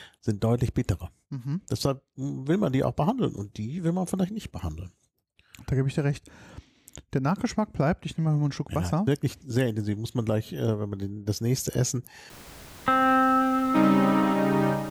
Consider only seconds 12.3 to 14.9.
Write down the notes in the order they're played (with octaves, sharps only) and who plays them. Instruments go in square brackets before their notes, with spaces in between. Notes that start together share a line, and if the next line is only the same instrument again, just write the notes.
[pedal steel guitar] C4
[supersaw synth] C#3 G3 D#4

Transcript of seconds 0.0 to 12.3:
sind deutlich bitterer. Mhm. Deshalb will man die auch behandeln und die will man vielleicht nicht behandeln. Da gebe ich dir recht. Der Nachgeschmack bleibt. Ich nehme mal einen Schluck Wasser. Ja, wirklich sehr intensiv. Muss man gleich, äh, wenn man den, das nächste Essen